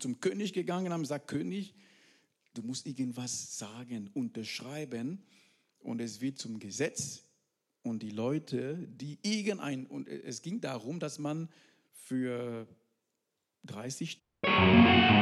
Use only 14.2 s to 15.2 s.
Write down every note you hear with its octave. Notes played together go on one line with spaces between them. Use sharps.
G3 C#5
F#2
C2 A#3
F4 F#5
G#2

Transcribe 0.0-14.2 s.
zum König gegangen und haben gesagt, König, du musst irgendwas sagen, unterschreiben und es wird zum Gesetz. Und die Leute, die irgendein, und es ging darum, dass man für 30